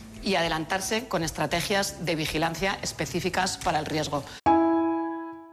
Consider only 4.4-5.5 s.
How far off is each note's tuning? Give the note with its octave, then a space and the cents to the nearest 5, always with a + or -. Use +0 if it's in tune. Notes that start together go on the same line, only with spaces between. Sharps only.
E4 +0 G#5 +0